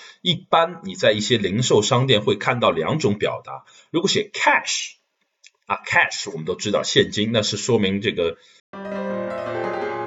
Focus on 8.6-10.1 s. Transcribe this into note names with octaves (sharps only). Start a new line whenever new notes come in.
G3 D5
D#5
G3 C5 D5
A#2
A#2 E5
D#5
A#2 C5 D5
G4 A4
F#3 G#4
G4
A#2 G#4